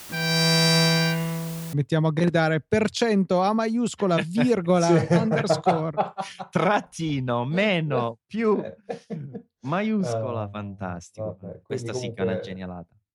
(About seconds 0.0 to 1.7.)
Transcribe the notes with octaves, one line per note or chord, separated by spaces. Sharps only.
E3 G5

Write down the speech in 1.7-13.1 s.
mettiamo a gridare per cento A maiuscola, virgola, Sì. underscore. Trattino, meno, più, maiuscola, Ah, fantastico. vabbè, Questa sì che è una genialata.